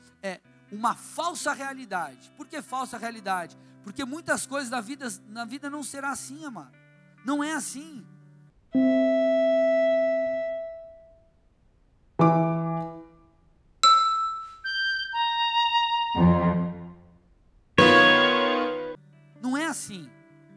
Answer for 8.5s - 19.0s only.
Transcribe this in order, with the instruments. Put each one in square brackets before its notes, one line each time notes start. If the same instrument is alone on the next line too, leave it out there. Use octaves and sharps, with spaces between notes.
[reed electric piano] C4 [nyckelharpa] E5
[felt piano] E3 D6
[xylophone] E6
[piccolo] G6
A#5
[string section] F2
[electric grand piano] D#3 B3 F4 [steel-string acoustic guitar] B4 [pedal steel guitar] C#5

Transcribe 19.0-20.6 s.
Não é assim.